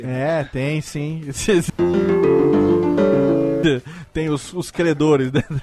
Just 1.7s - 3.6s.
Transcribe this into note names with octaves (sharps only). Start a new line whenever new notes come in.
F2
G3
F3 G4
C#3 F4 A4
D3
G2
F3
D4
G3 A4 C#5
C#3
E3